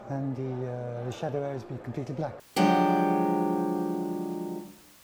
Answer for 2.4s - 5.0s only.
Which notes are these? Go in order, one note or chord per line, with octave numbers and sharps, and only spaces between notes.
D3 F3 F#3 G#3 G4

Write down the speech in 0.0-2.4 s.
and the, uh, the shadow areas would be completely black.